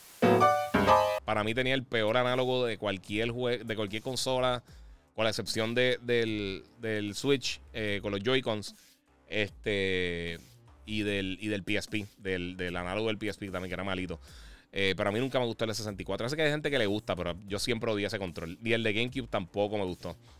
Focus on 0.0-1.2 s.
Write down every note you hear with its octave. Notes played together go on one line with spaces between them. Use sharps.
A2 F#3 A#3 B3
D5 F#5 D6
C#2 G2
C5 D#5 G#5 A5 B5 D6